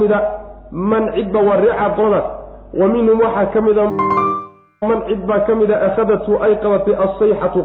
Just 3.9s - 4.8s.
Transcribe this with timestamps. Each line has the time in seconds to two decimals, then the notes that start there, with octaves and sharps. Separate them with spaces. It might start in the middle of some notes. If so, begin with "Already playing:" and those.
Already playing: G2 D#3 G3
3.99 C6
4.10 C6
4.17 D6